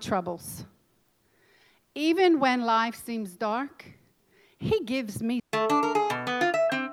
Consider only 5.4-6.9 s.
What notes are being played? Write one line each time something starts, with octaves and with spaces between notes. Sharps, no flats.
A3
D4
A#4
G#4
B2
B3
F4
E5
C4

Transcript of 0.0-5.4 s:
troubles. Even when life seems dark, he gives me